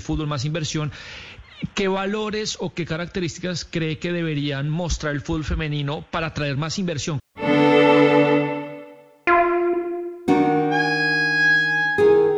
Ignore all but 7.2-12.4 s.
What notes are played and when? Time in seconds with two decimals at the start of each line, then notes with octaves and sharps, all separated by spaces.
7.40 D3 B3 D4 A4
9.27 F4
10.28 D#3 D4 F#4
10.71 G#5
11.98 D#3 E4 G#4